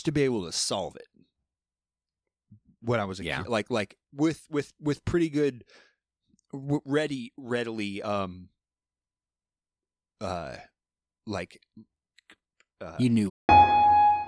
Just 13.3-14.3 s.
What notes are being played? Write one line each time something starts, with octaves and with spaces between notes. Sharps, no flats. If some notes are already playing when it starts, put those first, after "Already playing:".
G#5